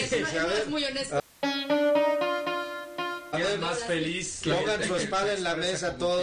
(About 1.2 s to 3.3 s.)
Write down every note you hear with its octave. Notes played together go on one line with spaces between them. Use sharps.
C#4
D4
D#4
F4
F4
F4